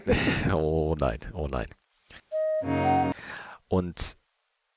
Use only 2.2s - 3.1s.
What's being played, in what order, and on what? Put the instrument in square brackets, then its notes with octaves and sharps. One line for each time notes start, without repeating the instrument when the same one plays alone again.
[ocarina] D#5
[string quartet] F#2 C#3 F#3 A#3 D#4
[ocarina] F#5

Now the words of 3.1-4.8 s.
Und